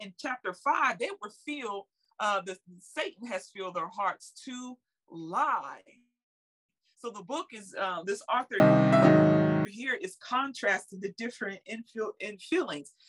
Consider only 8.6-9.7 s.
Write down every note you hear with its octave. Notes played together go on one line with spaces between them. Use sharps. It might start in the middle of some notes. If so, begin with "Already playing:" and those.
Already playing: C2 C3 D#3 D#5
E5
G#2 D#3 F#3 D#5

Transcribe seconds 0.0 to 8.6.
in chapter 5 they were filled uh, the, Satan has filled their hearts to lie. So the book is uh, this author